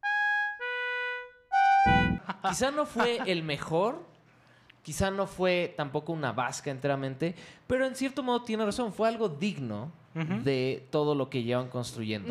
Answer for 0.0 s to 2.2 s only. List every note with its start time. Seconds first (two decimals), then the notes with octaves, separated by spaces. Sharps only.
0.04 G#5
0.61 B4
1.52 F#5 G5
1.86 E1 B1 A2 B4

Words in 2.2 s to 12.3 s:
Quizá no fue el mejor, quizá no fue tampoco una vasca enteramente, pero en cierto modo tiene razón, fue algo digno de todo lo que llevan construyendo.